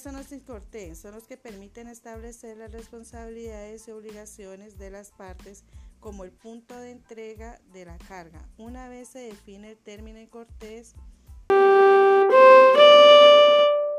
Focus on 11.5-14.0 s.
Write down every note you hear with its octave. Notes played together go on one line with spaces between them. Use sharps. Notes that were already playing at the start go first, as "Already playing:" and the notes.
Already playing: G4
C5
D5